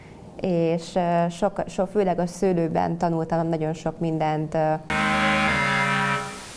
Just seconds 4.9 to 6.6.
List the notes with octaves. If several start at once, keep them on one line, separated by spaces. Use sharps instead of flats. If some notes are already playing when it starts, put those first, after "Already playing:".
Already playing: D#2 D#3 G#3 C4 D#4
A#4 C#5
C#3 G3 C4 C#5 F5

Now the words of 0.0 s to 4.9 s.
és sok, sok, főleg a szőlőben tanultam nagyon sok mindent